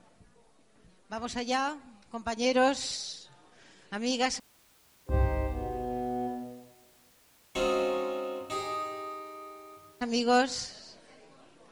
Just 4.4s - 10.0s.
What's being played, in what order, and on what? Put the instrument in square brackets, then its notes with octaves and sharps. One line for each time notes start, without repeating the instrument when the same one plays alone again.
[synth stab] G1 C2 [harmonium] D#4 G4 C5
[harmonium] B2 B3
[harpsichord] F#3 G#3 C4 C#4 D#4 F4
D#4 G4 G#4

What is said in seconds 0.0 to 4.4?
Vamos allá, compañeros, amigas,